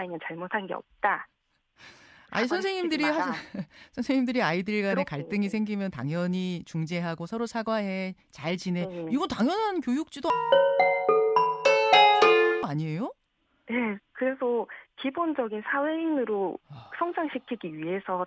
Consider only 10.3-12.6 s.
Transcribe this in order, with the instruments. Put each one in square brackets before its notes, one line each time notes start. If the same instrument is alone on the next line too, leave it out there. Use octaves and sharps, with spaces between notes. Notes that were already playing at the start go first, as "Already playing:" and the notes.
Already playing: [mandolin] A#4 [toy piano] B5
[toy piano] C#5
F#5
A4
B5
[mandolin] A4 [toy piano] C#5
[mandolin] G#4 [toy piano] F#5
[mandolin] F4 [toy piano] A4